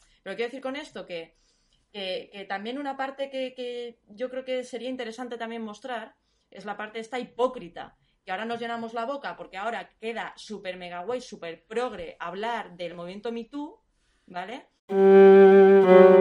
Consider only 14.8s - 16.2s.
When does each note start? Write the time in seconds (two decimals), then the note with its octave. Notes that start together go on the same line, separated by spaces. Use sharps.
14.95 G3
15.86 F#3 G3